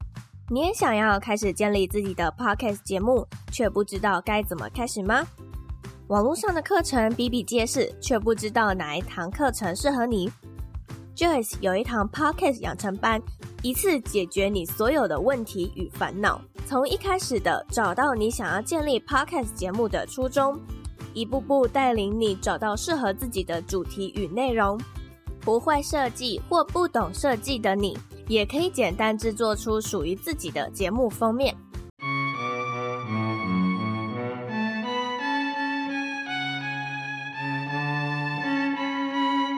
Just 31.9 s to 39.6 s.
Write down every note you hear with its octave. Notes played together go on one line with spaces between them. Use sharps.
C#3 C#6
B2 D6
B2
A2 C#6
F#2
A2
B2
A3 A5
B3 B5
C#4 A5
C#4 A5
G#5
C#3 F#5
G#5
C#3 A5
D3 A5
C#4
C#4 B5
B5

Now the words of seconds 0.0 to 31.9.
你也想要开始建立自己的 podcast 节目，却不知道该怎么开始吗？网络上的课程比比皆是，却不知道哪一堂课程适合你。Joyce 有一堂 podcast 养成班，一次解决你所有的问题与烦恼。从一开始的找到你想要建立 podcast 节目的初衷，一步步带领你找到适合自己的主题与内容。不会设计或不懂设计的你，也可以简单制作出属于自己的节目封面。